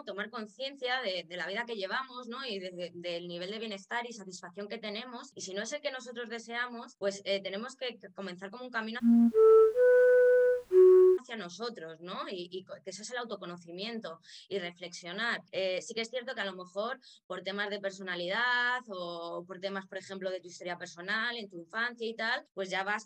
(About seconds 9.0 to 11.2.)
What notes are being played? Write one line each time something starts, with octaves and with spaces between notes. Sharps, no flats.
A#3
A4
B4
F#4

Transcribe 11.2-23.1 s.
hacia nosotros, ¿no? Y, que eso es el autoconocimiento y reflexionar. Eh, sí que es cierto que a lo mejor por temas de personalidad o por temas, por ejemplo, de tu historia personal, en tu infancia y tal, pues ya vas